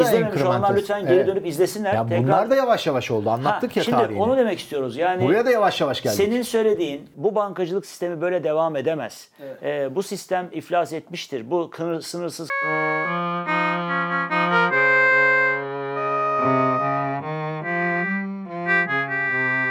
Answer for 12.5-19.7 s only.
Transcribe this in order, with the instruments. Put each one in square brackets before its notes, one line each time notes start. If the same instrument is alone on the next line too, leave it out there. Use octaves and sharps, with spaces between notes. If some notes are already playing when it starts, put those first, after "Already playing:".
Already playing: [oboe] C#5
[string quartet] D#3
F3
[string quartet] F3 [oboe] D#4
[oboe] C#4
C#4
[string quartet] F3 [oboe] D#4
[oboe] A#4
[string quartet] C#3 [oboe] C5
[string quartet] C#3
[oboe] D#5
[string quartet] C3
C#3
D#3
[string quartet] F3 [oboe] G4
[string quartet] G3
F3
[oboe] G4
[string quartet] C#3 [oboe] G#4
[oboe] G4
[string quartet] C3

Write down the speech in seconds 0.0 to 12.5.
izlememiş olanlar lütfen geri Evet. dönüp izlesinler. Ya Tekrar- bunlar da yavaş yavaş oldu. Anlattık Ha, ya şimdi tarihini. onu demek istiyoruz. Yani Buraya da yavaş yavaş geldik. senin söylediğin bu bankacılık sistemi böyle devam edemez. Ee, bu sistem iflas etmiştir. Bu sınırsız